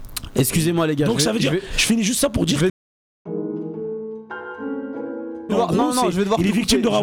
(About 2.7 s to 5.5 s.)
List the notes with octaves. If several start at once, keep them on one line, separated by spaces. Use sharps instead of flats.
D#3 E3 G#3 A#3
A3
B4 G#5 A5 C6 F6 G6
A3 C4 C#4
A#3 E4 B4 C#5 G#5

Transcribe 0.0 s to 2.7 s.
Excusez-moi les gars. Donc je ça veut dire, je vais- je, finis juste ça pour dire je vais